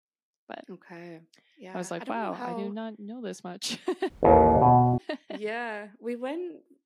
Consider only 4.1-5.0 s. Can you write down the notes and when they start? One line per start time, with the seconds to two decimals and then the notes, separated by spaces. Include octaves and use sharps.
4.23 A1 D#2
4.62 B2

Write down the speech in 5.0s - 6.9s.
yeah. We went,